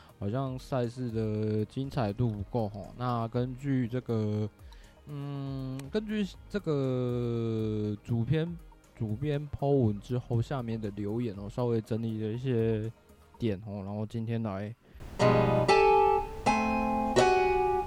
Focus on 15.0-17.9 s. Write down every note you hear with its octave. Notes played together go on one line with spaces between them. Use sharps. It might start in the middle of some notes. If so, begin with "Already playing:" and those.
G#2 B2 F3 G3 G#3 D#4
G4 A4 G#5 A5
A3 C4 G#5
F#4 G4 A#4 E5 F#5 G#5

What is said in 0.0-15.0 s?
好像赛事的精彩度不够哈。那根据这个嗯，根据这个主编 主编 po 文之后下面的留言哦，稍微整理了一些。点哦，然后今天来